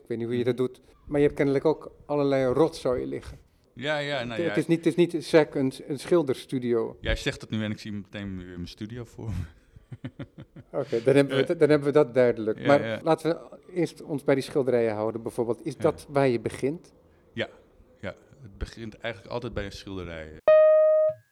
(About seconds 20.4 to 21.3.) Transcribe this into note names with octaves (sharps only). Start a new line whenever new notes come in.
D#5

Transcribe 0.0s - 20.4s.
Ik weet niet hoe je dat doet. Maar je hebt kennelijk ook allerlei rotzooi liggen. Ja, ja, nou ja. het, is niet, het is niet sec een, een schilderstudio. Jij zegt het nu en ik zie meteen weer mijn studio voor me. Oké, dan, hebben we dat- dan hebben we dat duidelijk. Ja, maar ja. laten we eerst ons bij die schilderijen houden bijvoorbeeld. Is dat waar je begint? Het begint eigenlijk altijd bij een schilderij.